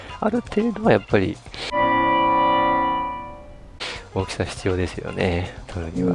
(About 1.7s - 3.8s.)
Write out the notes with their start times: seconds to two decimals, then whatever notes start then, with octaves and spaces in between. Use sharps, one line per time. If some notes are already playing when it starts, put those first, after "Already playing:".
1.72 A2 F3 B3 C#4 D5 B5